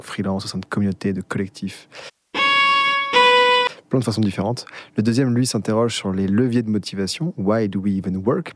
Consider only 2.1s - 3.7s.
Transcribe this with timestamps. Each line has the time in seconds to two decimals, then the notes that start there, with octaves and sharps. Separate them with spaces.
2.35 C#5
3.13 B4